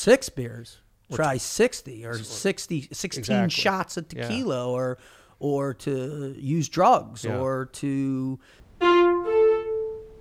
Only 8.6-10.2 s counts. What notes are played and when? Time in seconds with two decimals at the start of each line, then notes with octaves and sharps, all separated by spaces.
8.81 F4
9.25 A4